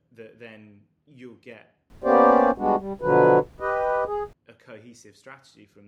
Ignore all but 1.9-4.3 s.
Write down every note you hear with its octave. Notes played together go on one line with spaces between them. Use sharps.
A#3 B3 C#4 G4 C5 D5
G3 G#3 B3 D4 F#4
G3
B2 D3 F3 F#3 B4
G4 B4 D#5
G#4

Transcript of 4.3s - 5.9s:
a cohesive strategy from